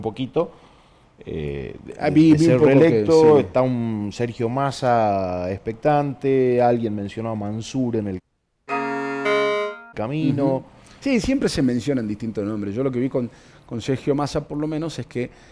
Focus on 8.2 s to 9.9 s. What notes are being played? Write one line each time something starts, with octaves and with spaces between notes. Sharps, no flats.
C#3 A#3 F5 D#6
G#3